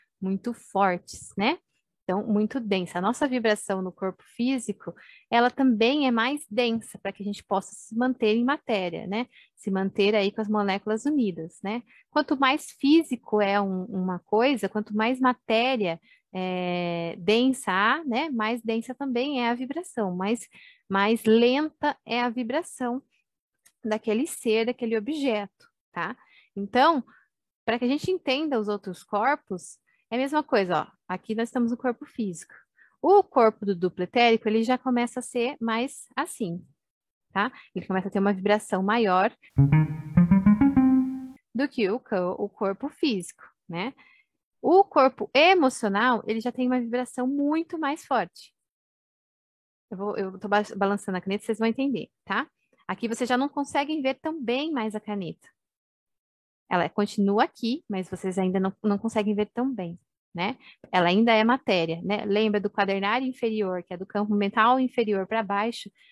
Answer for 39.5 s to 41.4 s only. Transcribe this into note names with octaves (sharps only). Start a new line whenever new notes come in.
C#3
D#3
F3
G3
G#3
C#4
C4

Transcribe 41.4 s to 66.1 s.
do que o, o corpo físico, né? O corpo emocional, ele já tem uma vibração muito mais forte. Eu vou, eu tô balançando a caneta, vocês vão entender, tá? Aqui vocês já não conseguem ver tão bem mais a caneta. Ela continua aqui, mas vocês ainda não, não conseguem ver tão bem, né? Ela ainda é matéria, né? Lembra do quadernário inferior, que é do campo mental inferior para baixo,